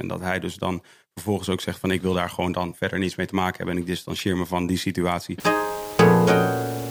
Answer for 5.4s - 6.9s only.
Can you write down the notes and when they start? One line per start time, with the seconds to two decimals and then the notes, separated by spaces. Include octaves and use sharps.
5.45 D#4 G#4 C5 D#5
5.99 F2 A#2 A3 B3 G#4
6.27 C#4 F#4 D#5 G5